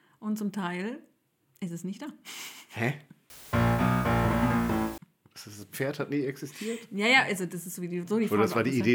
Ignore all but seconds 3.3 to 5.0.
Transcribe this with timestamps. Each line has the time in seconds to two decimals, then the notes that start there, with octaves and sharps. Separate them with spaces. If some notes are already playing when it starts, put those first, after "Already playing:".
3.53 A#1 A#2
3.79 B1 B2
4.05 A#1 A#2
4.24 A2
4.30 A#1 A#2
4.42 B2
4.50 A#1 A#2
4.69 A1 A2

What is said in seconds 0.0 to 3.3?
und zum Teil ist es nicht da. Hä?